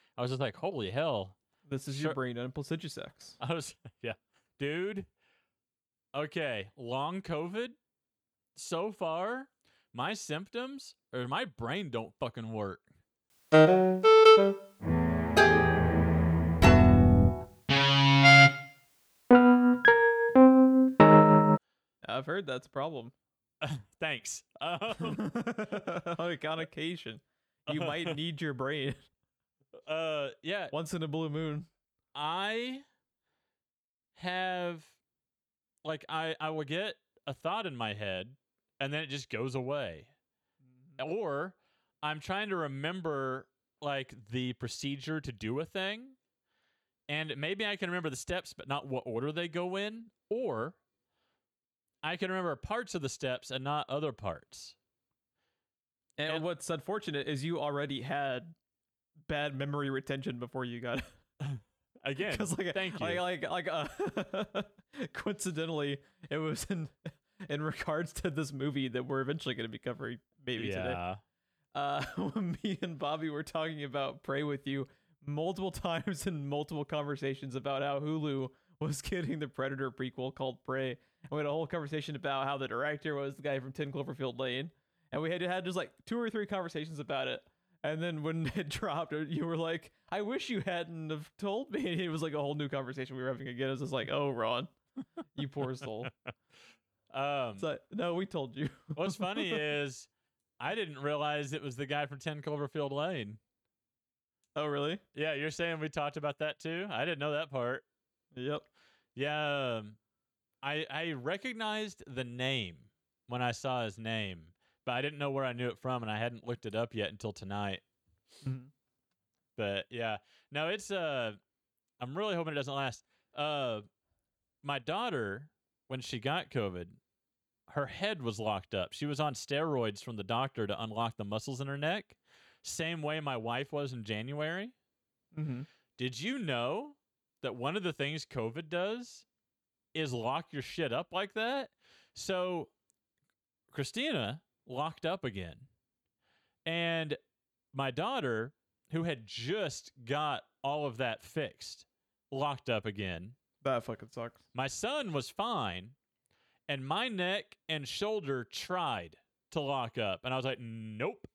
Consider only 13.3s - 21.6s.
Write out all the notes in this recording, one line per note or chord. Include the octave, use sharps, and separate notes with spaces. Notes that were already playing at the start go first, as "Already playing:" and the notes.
D#3
F#3
A4
A4
G3
E2 A2
G4 G#4 D#5
E1 G2 E3 B3 F#4 A5
C#3
F5
B3 B4 F6
A#4 G#6
C4
D#3 G#3 C#5 A#5 E6